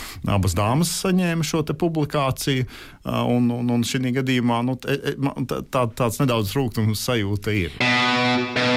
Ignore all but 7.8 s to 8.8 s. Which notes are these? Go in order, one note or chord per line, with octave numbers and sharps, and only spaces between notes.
B2
B2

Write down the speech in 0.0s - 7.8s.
abas dāmas saņēma šo publikāciju, un, un, un šī gadījumā nu, e, e, tā, tāds nedaudz rūkums sajūta ir.